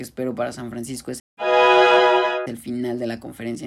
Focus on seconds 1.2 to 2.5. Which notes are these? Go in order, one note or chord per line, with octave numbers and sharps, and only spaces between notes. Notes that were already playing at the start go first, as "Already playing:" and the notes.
F#4 B4 D#5 F5 G#5 B5